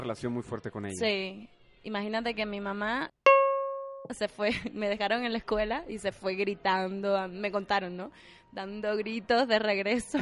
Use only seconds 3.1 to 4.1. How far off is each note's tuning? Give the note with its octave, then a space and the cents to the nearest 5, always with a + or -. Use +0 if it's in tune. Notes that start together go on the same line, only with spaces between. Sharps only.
C#5 -30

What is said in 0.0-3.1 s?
relación muy fuerte con ella. Sí. Imagínate que mi mamá